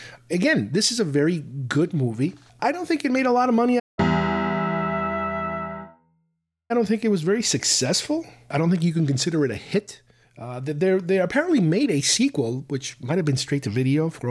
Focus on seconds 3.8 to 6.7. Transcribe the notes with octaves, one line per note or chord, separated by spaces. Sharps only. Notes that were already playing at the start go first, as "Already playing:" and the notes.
E2 G3 E5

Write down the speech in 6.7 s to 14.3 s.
I don't think it was very successful. I don't think you can consider it a hit. Uh, they they apparently made a sequel, which might have been straight to video, for